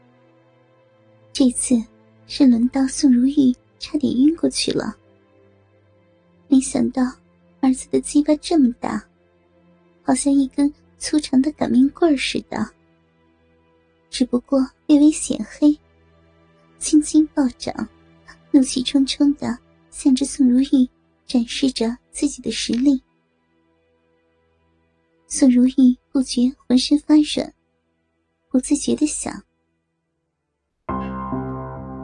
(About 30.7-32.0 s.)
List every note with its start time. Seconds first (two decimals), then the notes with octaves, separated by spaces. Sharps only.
30.89 C2 C6
31.32 C3
31.76 C2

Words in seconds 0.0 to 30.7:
这次是轮到宋如玉差点晕过去了。没想到儿子的鸡巴这么大，好像一根粗长的擀面棍似的，只不过略微显黑。青筋暴涨，怒气冲冲的向着宋如玉。展示着自己的实力，宋如玉不觉浑身发软，不自觉的想：